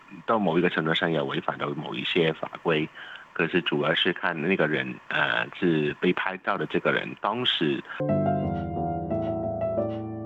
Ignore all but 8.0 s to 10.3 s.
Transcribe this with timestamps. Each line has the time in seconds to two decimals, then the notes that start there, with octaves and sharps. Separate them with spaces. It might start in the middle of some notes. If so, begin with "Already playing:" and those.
Already playing: D3 C5
8.09 G1 E5
8.26 F5
8.42 E2
8.76 E2
9.10 A2 E5
9.27 E5
9.43 A2 E5
9.61 E5
9.77 A2 D5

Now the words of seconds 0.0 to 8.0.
到某一个程度上要违反到某一些法规，可是主要是看那个人，呃，是被拍到的这个人，当时